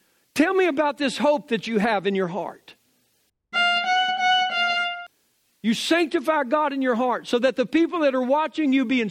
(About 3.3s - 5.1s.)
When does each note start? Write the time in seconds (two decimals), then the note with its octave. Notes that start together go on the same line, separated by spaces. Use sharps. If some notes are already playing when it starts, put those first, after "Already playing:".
3.54 F5
3.86 F#5
4.19 F#5
4.52 F5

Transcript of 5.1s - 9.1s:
You sanctify God in your heart so that the people that are watching you being